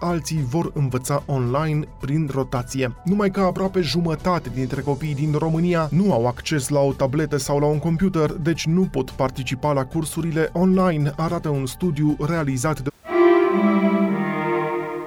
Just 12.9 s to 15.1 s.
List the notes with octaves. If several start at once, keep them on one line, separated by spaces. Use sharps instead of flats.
E4 F4 G4
G3 G#3 E4
D#3 F4 A#4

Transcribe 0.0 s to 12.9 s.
alții vor învăța online prin rotație. Numai că aproape jumătate dintre copiii din România nu au acces la o tabletă sau la un computer, deci nu pot participa la cursurile online, arată un studiu realizat de